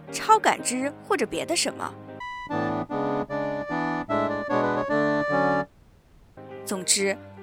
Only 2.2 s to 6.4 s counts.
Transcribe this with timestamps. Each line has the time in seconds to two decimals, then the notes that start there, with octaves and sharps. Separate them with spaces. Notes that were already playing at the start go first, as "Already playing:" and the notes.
Already playing: B5
2.50 A2 E3 B3 D4 A5
2.90 C#3 G#3 B3 D4
3.29 C#3 G#3 D4 D5
3.70 E3 B3 D4
4.09 A2 G#3 D4 E5
4.29 D5
4.49 B2 G#3 B3 D4 C#5
4.63 B4
4.77 C#5
4.89 D3 A3 D4 D5
5.29 D3 F#3 C#4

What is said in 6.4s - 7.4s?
总之，